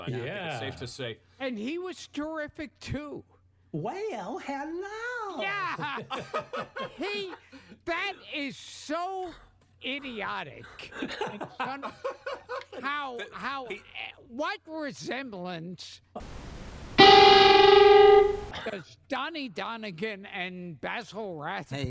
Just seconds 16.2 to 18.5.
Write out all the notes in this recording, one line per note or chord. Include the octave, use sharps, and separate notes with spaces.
G4 G#4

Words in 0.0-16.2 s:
I think Yeah. it's safe to say. and he was terrific too. Well, hello. Yeah, he. That is so idiotic. Son- how how eh, what resemblance